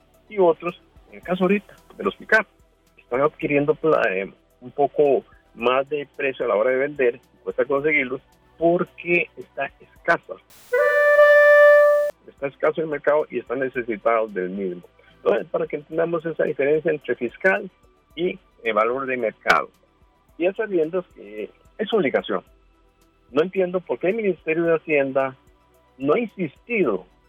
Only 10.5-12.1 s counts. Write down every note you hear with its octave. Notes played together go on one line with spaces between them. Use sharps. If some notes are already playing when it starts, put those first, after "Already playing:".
B4
D5
D5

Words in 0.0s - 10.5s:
y otros, en el caso ahorita de los pick están adquiriendo eh, un poco más de precio a la hora de vender, cuesta conseguirlos porque está escasa,